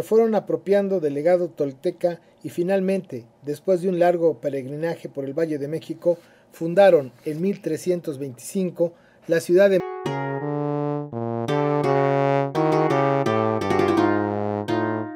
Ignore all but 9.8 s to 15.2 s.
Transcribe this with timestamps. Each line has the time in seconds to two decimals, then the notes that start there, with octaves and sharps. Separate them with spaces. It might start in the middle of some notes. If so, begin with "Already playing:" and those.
Already playing: F#4 G#4
10.06 C#3 G#4 A#4
10.41 D3
11.12 A#2
11.48 D3 G4 A4
11.83 C#3 F#4 G#4
12.55 D#3 E4 F#4
12.72 F#4 G#4
12.90 C#3 G4 A4
13.26 A2 G4 A4
13.61 G2 G4 A4
13.70 F#4 G#4
13.79 F4 G4
13.88 E4 F#4
13.97 G#2 D#4 F4
14.68 A2 D#4 F4